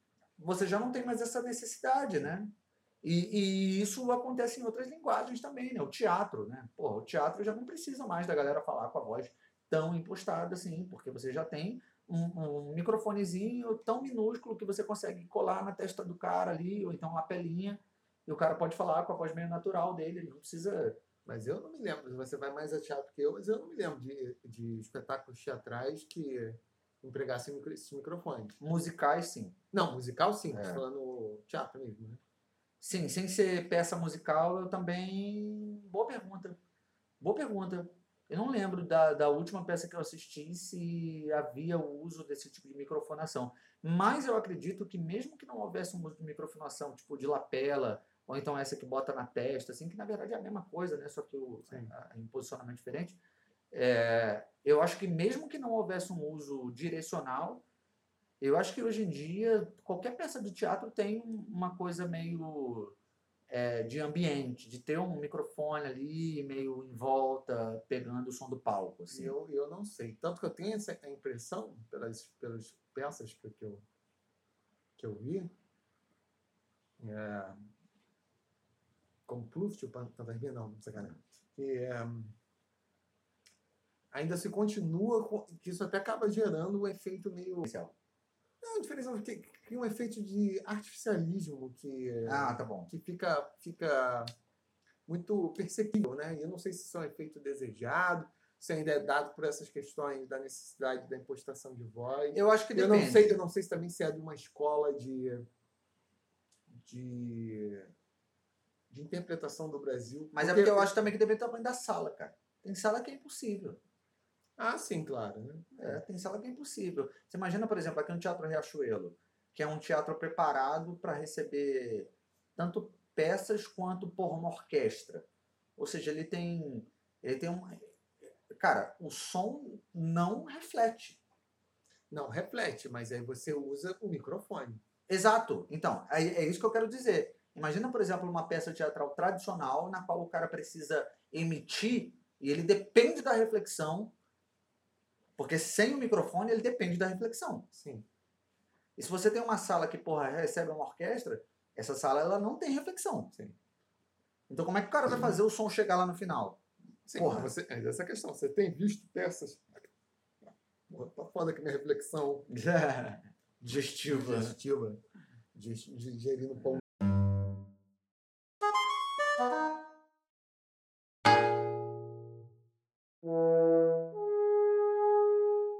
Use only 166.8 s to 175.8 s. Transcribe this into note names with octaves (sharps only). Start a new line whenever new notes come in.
G2
G#4
C6
C#6
D5
B3
D#4
A#2 G#4
E3
G#4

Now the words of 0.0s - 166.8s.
você já não tem mais essa necessidade, né? E, e isso acontece em outras linguagens também, né? O teatro, né? Porra, o teatro já não precisa mais da galera falar com a voz tão impostada assim, porque você já tem um, um microfonezinho tão minúsculo que você consegue colar na testa do cara ali, ou então uma pelinha, e o cara pode falar com a voz meio natural dele, ele não precisa. Mas eu não me lembro, você vai mais a teatro que eu, mas eu não me lembro de, de espetáculos teatrais que empregassem esses microfones. Musicais, sim. Não, musical sim, É. falando teatro mesmo, né? Sim, sem ser peça musical, eu também. Boa pergunta. Boa pergunta. Eu não lembro da, da última peça que eu assisti se havia o uso desse tipo de microfonação. Mas eu acredito que, mesmo que não houvesse um uso de microfonação, tipo de lapela, ou então essa que bota na testa, assim, que na verdade é a mesma coisa, né? Só que o, Sim. a- em posicionamento diferente. É, eu acho que mesmo que não houvesse um uso direcional, eu acho que hoje em dia qualquer peça de teatro tem um- uma coisa meio é, de ambiente, de ter um microfone ali meio em volta, pegando o som do palco. Assim. eu, eu não sei. Tanto que eu tenho essa impressão, pelas, pelas peças que, eu, que eu vi, é, como Pluft, o Pantanarina, não, sacanagem, que é, ainda se continua, que isso até acaba gerando um efeito meio... Não, diferença que cria um efeito de artificialismo que, Ah, tá bom. que fica, fica muito perceptível, né? E eu não sei se isso é um efeito desejado, se ainda é dado por essas questões da necessidade da impostação de voz. Eu acho que Eu não sei, eu não sei se também se é de uma escola de de, de interpretação do Brasil. Mas é porque eu acho também que depende do tamanho da sala, cara. Tem sala que é impossível. Ah, sim, claro. Né? É, tem sala que é impossível. Você imagina, por exemplo, aqui no Teatro Riachuelo, que é um teatro preparado para receber tanto peças quanto por uma orquestra. Ou seja, ele tem, ele tem um, cara, o som não reflete. Não, reflete, mas aí você usa o microfone. Exato. Então, é, é isso que eu quero dizer. Imagina, por exemplo, uma peça teatral tradicional na qual o cara precisa emitir e ele depende da reflexão, porque sem o microfone ele depende da reflexão. Sim. E se você tem uma sala que, porra, recebe uma orquestra, essa sala ela não tem reflexão. Sim. Então como é que o cara vai fazer o som chegar lá no final? Sim, Porra. Você, é essa a questão. Você tem visto peças. Porra, tá foda que minha reflexão Digestiva. digestiva, dig- digerindo pão